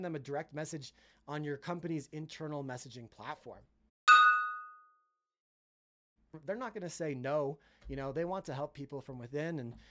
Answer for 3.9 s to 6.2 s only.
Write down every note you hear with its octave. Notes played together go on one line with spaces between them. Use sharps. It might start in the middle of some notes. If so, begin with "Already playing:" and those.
D#6 F#6 E7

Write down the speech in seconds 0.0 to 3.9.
them a direct message on your company's internal messaging platform